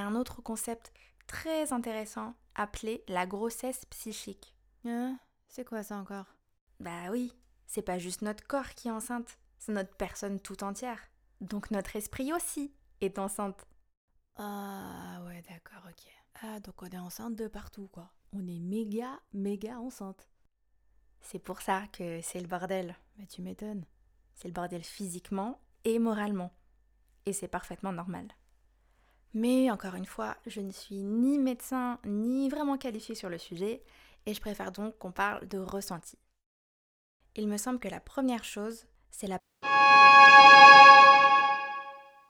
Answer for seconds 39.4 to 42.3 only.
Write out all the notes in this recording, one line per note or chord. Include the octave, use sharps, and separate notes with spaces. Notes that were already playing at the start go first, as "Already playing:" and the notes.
C#5 G#5